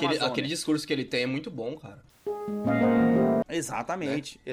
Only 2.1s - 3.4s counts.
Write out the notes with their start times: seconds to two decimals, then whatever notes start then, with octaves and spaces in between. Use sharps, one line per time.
2.27 G#4
2.48 G#3
2.64 A#2 B3 C#4 D#5 F5
2.80 A#3 A#4 C5 D#5 F#5
2.96 E3 A#3
3.13 E3 G3 A3 E4 G4 C5